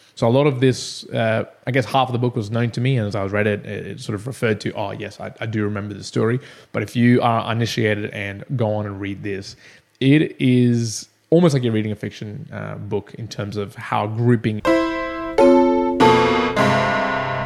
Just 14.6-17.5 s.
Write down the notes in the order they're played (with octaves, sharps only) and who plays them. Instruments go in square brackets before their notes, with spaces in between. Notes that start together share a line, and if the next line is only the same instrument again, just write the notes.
[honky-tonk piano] E4 C5
[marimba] C4 F4 C#5 [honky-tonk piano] A4
[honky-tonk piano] F2 B2 A#3 [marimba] A4 A5
[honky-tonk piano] G2 C3 G#3